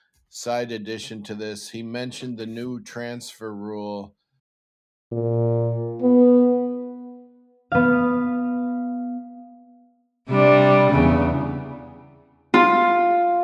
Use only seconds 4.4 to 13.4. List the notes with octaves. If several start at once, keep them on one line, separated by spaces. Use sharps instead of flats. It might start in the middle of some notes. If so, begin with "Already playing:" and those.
A#2
B3
B3 F5
C3 G3 D4
E2 C#3
F4